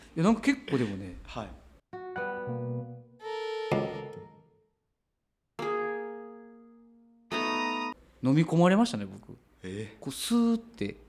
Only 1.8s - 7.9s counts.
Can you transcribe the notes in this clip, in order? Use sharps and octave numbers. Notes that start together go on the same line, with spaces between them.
F#4
G3 B3 F#5 F#6
B2 A#3
A4 A#4
C#2
A#3 G#4
A3 B3 D#4 A#5 D#6